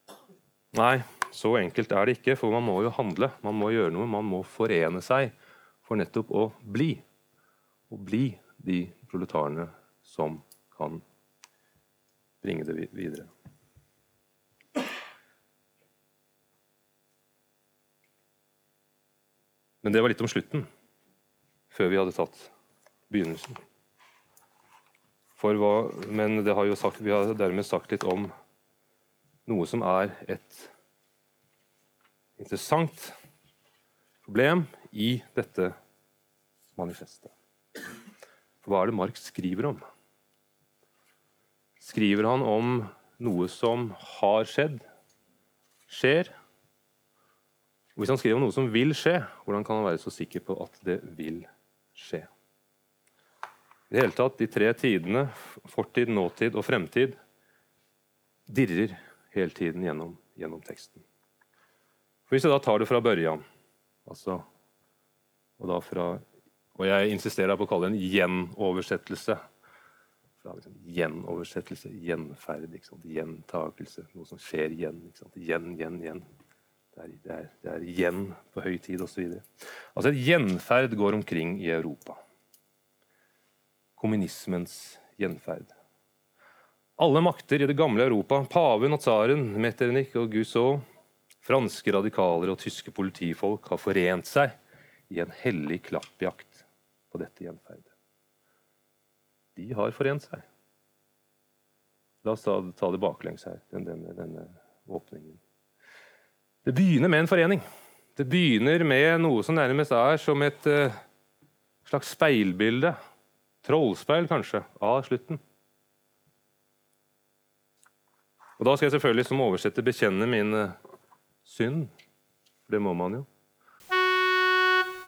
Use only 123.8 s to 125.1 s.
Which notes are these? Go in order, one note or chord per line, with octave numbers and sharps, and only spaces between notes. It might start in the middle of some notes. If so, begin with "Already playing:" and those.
F#4